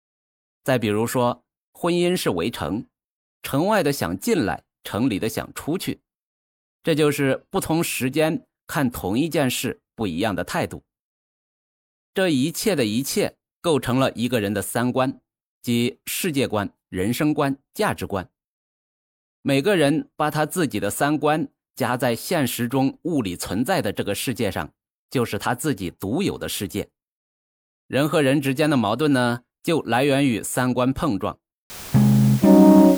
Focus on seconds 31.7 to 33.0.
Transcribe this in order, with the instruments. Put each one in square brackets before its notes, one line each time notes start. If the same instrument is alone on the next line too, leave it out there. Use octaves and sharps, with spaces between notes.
[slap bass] C3 G#3
[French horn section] F#3 C#4 D#4 [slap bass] G3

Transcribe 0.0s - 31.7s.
再比如说，婚姻是围城。城外的想进来，城里的想出去，这就是不同时间看同一件事不一样的态度。这一切的一切构成了一个人的三观，即世界观、人生观、价值观。每个人把他自己的三观加在现实中物理存在的这个世界上，就是他自己独有的世界。人和人之间的矛盾呢，就来源于三观碰撞。